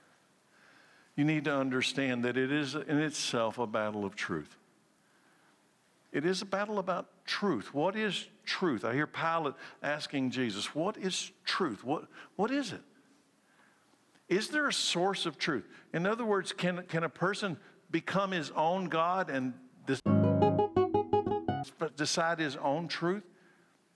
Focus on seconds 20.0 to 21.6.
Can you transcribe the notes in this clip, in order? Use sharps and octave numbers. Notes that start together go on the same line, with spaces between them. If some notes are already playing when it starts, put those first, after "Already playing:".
G#2 D#3 F#3 C#4 C#5
B4
G#4
G#4
F#4
G#4
G#4
F#4
G#4
C#3 F#5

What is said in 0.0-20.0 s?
You need to understand that it is in itself a battle of truth. It is a battle about truth. What is truth? I hear Pilate asking Jesus, What is truth? What, what is it? Is there a source of truth? In other words, can, can a person become his own God and